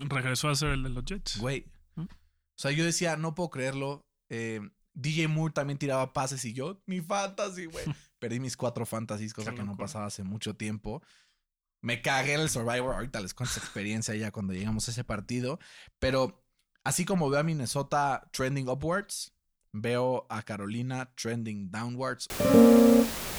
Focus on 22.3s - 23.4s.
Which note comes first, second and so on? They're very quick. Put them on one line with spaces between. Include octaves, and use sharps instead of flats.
D5 C4 C#4 A#3